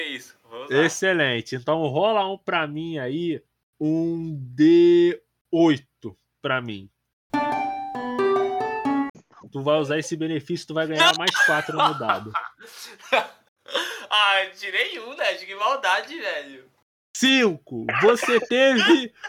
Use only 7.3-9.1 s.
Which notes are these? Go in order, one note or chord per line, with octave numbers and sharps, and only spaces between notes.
D4
G5
B3
G4
F#5
A4
C#4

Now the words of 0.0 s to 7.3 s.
isso? Vou usar. Excelente. Então rola um pra mim aí, um D8 pra mim.